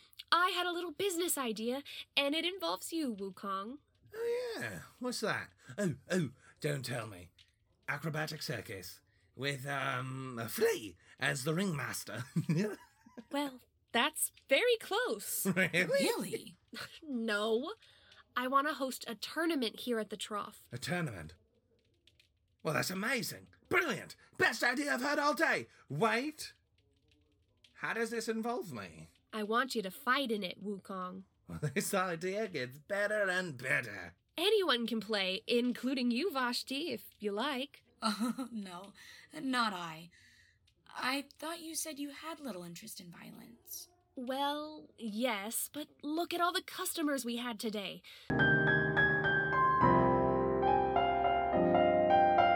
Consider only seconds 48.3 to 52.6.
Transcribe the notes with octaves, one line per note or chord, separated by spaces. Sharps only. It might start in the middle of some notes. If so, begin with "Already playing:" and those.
Already playing: D2 C3 D#3 G#6
G6
G#6
G#6
G6
C6
C2 C3 F3 C4 B5
G5
G#5
F5
F5
G2 F3 C4 D#5
F5
D#5
G5
F5